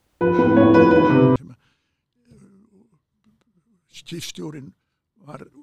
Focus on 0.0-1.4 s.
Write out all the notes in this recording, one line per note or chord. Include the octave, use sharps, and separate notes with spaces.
F3 B4
A2 B4
A2 C#5
F3 B4
D#3 B4
C3